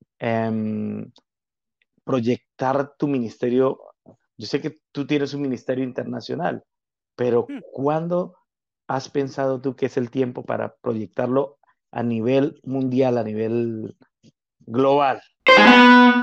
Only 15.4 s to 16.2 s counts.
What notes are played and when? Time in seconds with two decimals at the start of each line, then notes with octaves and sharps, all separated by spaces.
15.48 C5
15.58 G#3
15.67 B3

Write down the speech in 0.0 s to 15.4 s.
en proyectar tu ministerio? Yo sé que tú tienes un ministerio internacional, pero hmm. ¿cuándo has pensado tú que es el tiempo para proyectarlo a nivel mundial, a nivel global?